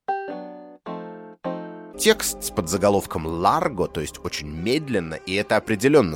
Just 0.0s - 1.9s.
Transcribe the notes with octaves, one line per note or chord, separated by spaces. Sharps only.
G4
F#3 B3 D4
F3 A3 C4 D#4
F3 A3 C4 D#4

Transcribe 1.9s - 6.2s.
текст с подзаголовком «Ларго», то есть очень медленно, и это определенно